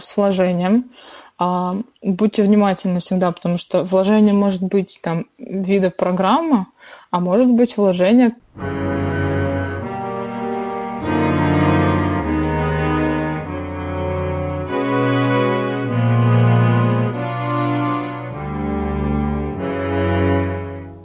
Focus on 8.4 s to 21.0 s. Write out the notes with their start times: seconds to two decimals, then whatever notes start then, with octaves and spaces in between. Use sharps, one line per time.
8.58 G1 F#2 C#3 E3
9.80 B2 G3 A#3
11.02 F#2 D3 F3 A#3 D#4
12.23 D#2 D#3 G#3 B3
13.46 F2 D3 F#3
14.68 B2 G#3 C#4 F#4 B4
15.89 A#2 F3 G#3 B3
17.12 B2 F#3 B3 D4 F4
18.33 D2 D3 G3
19.55 F#2 C#3 E3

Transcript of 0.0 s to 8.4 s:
с вложением. А, будьте внимательны всегда, потому что вложение может быть там вида программа, а может быть вложение